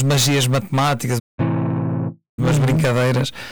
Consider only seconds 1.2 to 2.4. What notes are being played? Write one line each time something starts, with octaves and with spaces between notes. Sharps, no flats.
A2 C3 E3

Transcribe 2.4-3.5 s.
umas uhum. brincadeiras,